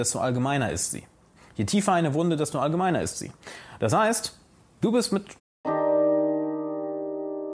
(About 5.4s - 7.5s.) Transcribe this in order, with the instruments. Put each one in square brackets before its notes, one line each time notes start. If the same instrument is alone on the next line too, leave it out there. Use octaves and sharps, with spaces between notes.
[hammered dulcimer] D#3 D4 D#4 G4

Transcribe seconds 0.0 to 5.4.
desto allgemeiner ist sie. Je tiefer eine Wunde, desto allgemeiner ist sie. Das heißt, du bist mit